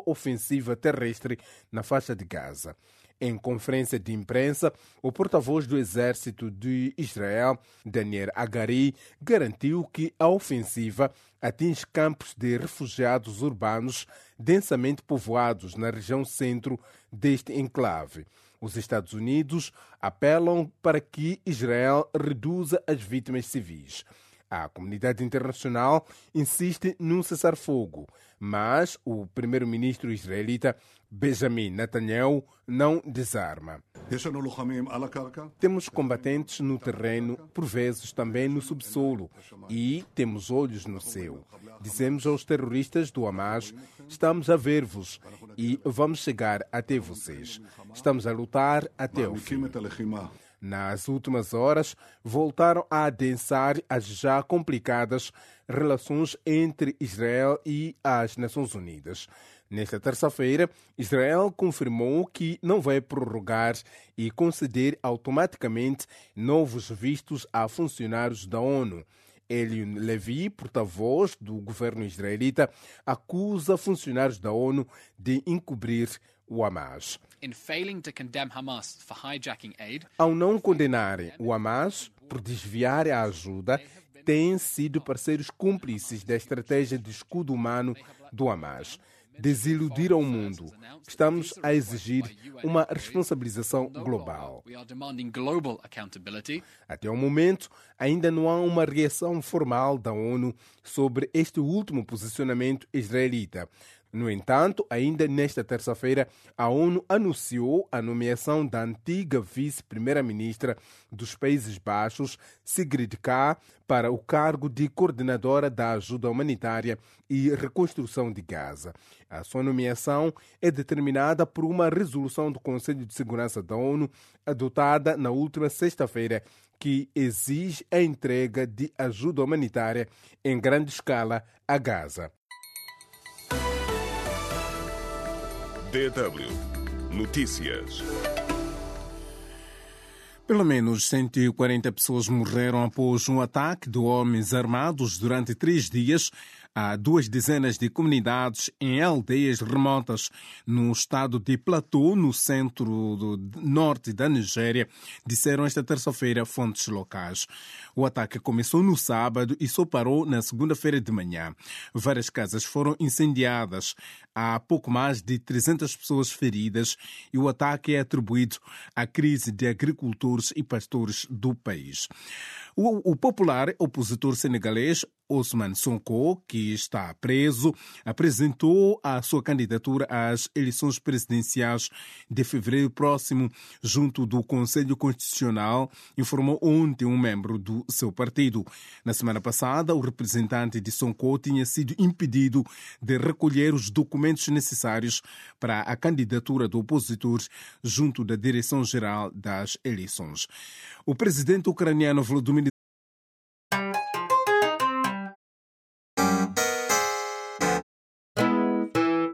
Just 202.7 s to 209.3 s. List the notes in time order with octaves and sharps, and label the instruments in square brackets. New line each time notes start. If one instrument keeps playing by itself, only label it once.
[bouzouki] G3
G#5
F3
C5
G#4
D#4
C4
G3
[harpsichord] F#2 G3 C#4 D6
B3 A#4 D#5 C#6
G#4 C5 D5 E5 F#5
D2 D3 F3 B3
[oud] G#3 B3 E4
E3